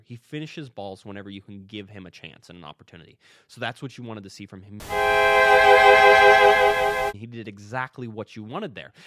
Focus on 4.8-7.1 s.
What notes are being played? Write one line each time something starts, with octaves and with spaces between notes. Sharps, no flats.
G#4 C5 E5 G5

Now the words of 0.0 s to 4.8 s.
He finishes balls whenever you can give him a chance and an opportunity. So that's what you wanted to see from him.